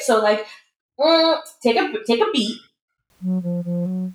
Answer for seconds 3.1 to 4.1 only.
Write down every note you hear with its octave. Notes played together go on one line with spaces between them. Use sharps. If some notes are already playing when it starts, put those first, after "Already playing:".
F#3
F3
F3
F#3